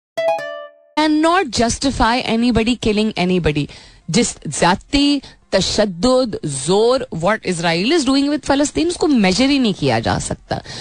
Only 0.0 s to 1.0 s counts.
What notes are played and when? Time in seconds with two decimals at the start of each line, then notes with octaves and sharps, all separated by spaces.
0.17 E5
0.28 G#5
0.38 D5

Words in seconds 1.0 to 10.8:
cannot justify anybody killing anybody जिस जाति तशद ज़ोर what Israel is doing with फलस्तीन उसको मेजर ही नहीं किया जा सकता।